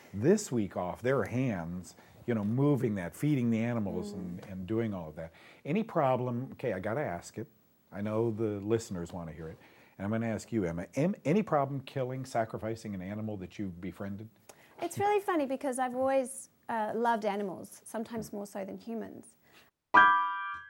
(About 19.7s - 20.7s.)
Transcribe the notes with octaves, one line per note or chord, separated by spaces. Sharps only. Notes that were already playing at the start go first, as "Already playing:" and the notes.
B5 D6 F6 G6 G#6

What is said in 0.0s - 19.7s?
this week off, their hands, you know, moving that, feeding the animals, and, and doing all of that. Any problem? Okay, I got to ask it. I know the listeners want to hear it. And I'm going to ask you, Emma, am, any problem killing, sacrificing an animal that you befriended? It's really funny because I've always uh, loved animals, sometimes more so than humans.